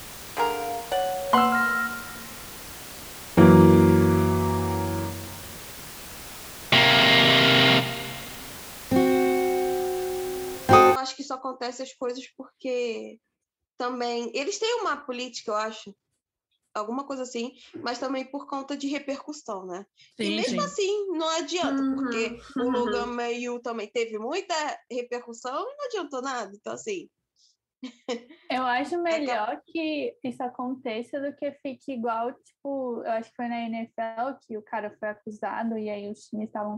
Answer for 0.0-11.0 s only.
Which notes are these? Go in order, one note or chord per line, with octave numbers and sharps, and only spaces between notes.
D3 G#4 A#4 F5
C#5 D5 F#5
A#3 B4 F#5 C6 E6
F6 A#6
F#2 E3 F#3 A#3
C3 A#3
C4 F#4
C4 F#4 A4 G5 D#6